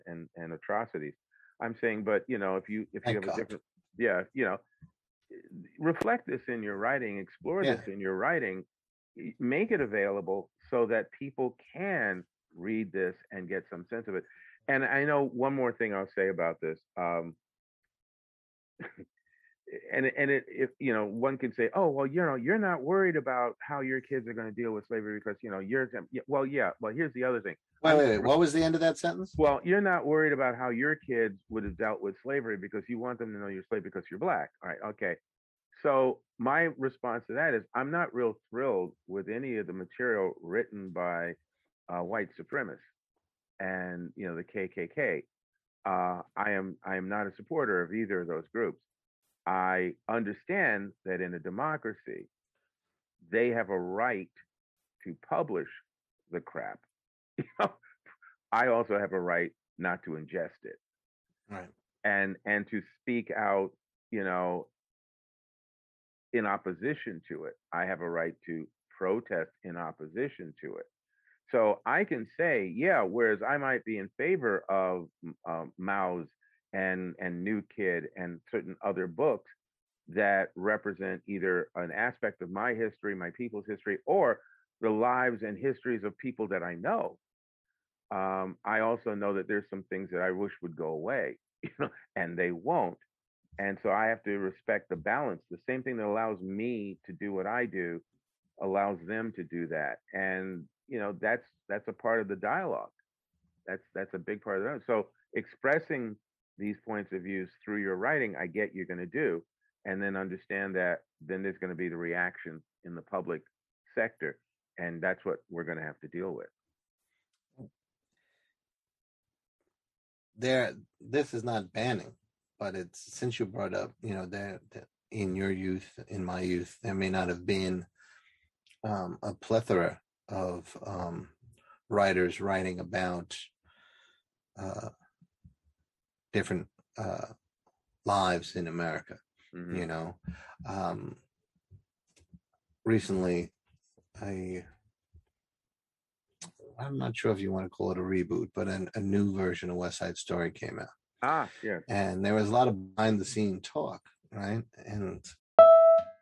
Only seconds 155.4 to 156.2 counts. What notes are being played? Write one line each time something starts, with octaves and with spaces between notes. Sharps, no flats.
E5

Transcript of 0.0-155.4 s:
and, and atrocities. I'm saying, but you know, if you, if you Thank have a different, yeah, you know, reflect this in your writing, explore Yeah. this in your writing, make it available so that people can read this and get some sense of it. And I know one more thing I'll say about this. Um, and and it, if you know one can say oh well you know you're not worried about how your kids are going to deal with slavery because you know you're well yeah well here's the other thing wait, wait, wait what was the end of that sentence well you're not worried about how your kids would have dealt with slavery because you want them to know you're slave because you're black all right okay so my response to that is i'm not real thrilled with any of the material written by uh, white supremacists and you know the kkk uh, i am i am not a supporter of either of those groups I understand that in a democracy, they have a right to publish the crap. I also have a right not to ingest it. Right. And and to speak out, you know, in opposition to it. I have a right to protest in opposition to it. So I can say, yeah, whereas I might be in favor of uh, Maus and and New Kid and certain other books that represent either an aspect of my history, my people's history, or the lives and histories of people that I know. Um, I also know that there's some things that I wish would go away, you know, and they won't. And so I have to respect the balance. The same thing that allows me to do what I do allows them to do that. And you know, that's that's a part of the dialogue. That's that's a big part of it. So expressing these points of views through your writing, I get you're going to do, and then understand that then there's going to be the reaction in the public sector, and that's what we're going to have to deal with. There, this is not banning, but it's since you brought up, you know, that in your youth, in my youth, there may not have been um, a plethora of um, writers writing about uh, different uh, lives in America. Mm-hmm. You know, um, recently, I I'm not sure if you want to call it a reboot, but an, a new version of West Side Story came out. Ah, yeah. And there was a lot of behind the scene talk, right? And